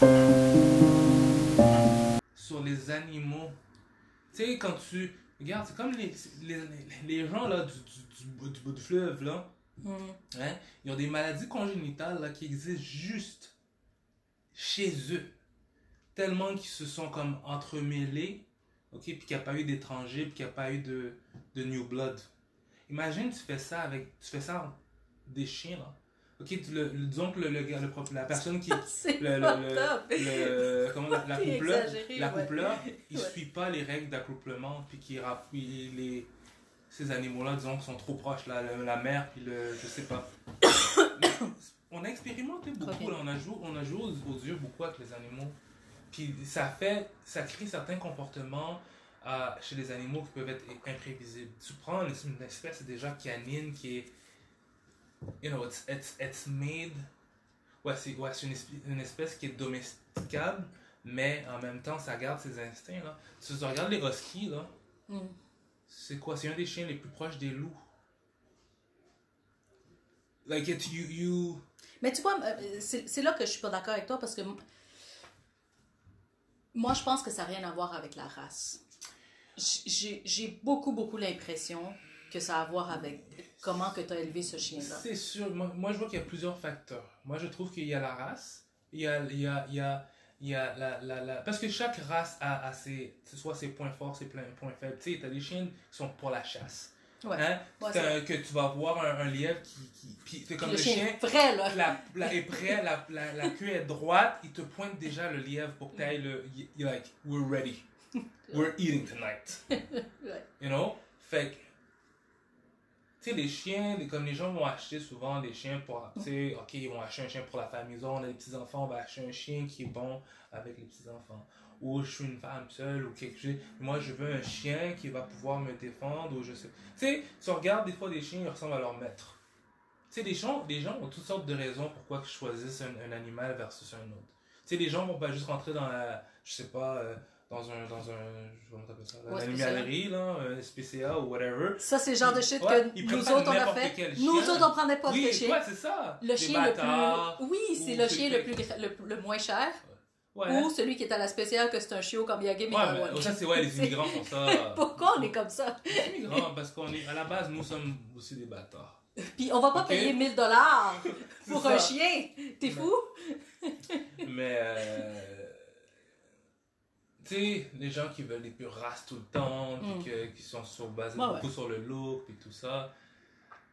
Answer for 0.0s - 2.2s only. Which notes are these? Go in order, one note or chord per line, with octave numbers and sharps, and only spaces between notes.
C3 C5
C3
D#3
D#3
C3
C3
A#2 D5
A#2